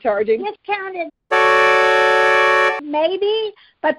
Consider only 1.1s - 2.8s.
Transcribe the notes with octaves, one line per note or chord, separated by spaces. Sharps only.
F#4 A4 C#5 D5